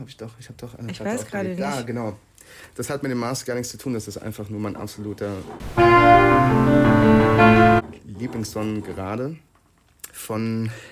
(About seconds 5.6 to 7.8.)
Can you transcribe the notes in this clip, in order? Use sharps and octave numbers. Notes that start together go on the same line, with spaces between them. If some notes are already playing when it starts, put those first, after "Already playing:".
A#2 F4
D4
G4
C3
A3
D4
A2
A3
A2
A3 F4
F4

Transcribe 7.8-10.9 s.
Lieblingssong gerade. Von